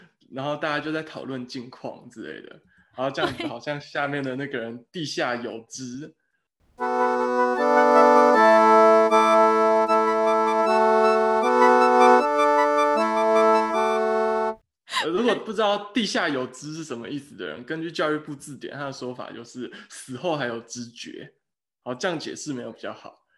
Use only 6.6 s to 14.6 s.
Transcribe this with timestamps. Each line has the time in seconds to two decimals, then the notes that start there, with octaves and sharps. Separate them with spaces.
6.80 B3 F#4 A4 B4
6.99 B4
7.19 A4
7.38 B4
7.57 B3 D4 A4 A5
7.76 F#5
7.95 E5
8.15 D5
8.34 A3 E4 A4 A5
9.10 A3 E4 A4 D6
9.88 A3 E4 A4 E6
10.07 B5
10.26 D6
10.46 D6
10.65 A3 F#4 A4 E6
11.03 E6
11.42 B3 F#4 A4 D6
11.61 B5
11.81 E6
12.00 D6
12.19 D4 E6
12.23 A4
12.38 D6
12.58 B5
12.77 D6
12.96 A3 E4 A4 E6
13.16 D6
13.35 D6
13.54 E6
13.73 A3 F#4 A4 D6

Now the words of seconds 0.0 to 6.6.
然后大家就在讨论近况之类的，然后这样子好像下面的那个人地下有知。